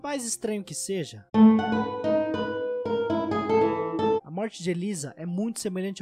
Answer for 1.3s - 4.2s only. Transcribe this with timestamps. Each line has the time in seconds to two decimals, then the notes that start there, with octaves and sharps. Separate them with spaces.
1.34 A3
1.59 F#5
1.72 B4
2.04 D#4
2.34 B4
2.85 A#4
3.10 E4
3.31 G#4
3.49 A4
3.61 E3
3.99 A4